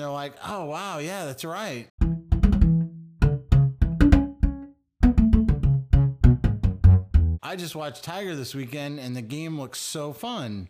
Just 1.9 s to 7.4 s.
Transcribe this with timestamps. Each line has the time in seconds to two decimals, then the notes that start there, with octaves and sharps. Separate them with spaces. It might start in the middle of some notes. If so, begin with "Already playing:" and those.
2.01 E3
2.32 E3
2.43 G#3
2.52 F#3
2.61 E3
3.22 D3
3.52 C#3
3.82 E3
4.01 D4
4.12 C#4
4.43 C#4
5.03 B3
5.18 A3
5.33 A3
5.48 D3
5.63 C#3
5.93 C#3
6.24 B2
6.44 G#2
6.63 F#2
6.84 F#2
7.14 E2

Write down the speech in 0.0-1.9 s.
they're like, oh, wow, yeah, that's right.